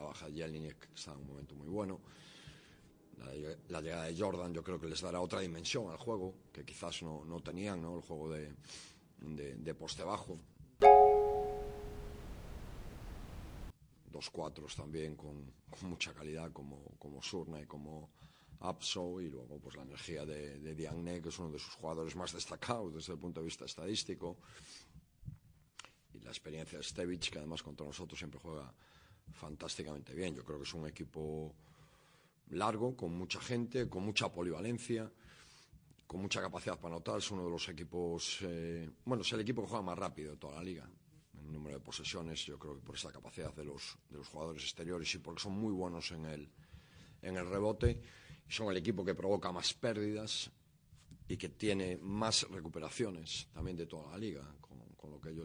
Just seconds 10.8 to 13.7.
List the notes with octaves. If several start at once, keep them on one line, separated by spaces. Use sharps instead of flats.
G#4 C#5 F5 F#5 G#5